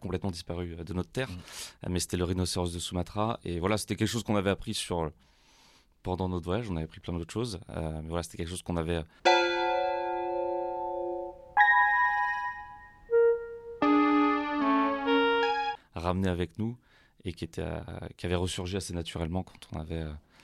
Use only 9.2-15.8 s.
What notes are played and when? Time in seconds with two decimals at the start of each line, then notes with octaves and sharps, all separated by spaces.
9.25 F4 C5 C#5 F#5 A5
11.57 G#5 B5 G#6 A#6
13.12 A#4
13.82 D4 G#4
14.61 A3 C#4
15.07 A#4
15.43 G#5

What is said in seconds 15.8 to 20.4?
ramené avec nous et qui était, euh, qui avait ressurgi assez naturellement quand on avait euh,